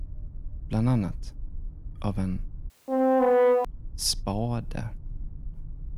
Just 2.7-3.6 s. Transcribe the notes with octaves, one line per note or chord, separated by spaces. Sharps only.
C4
B3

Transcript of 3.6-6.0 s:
spade.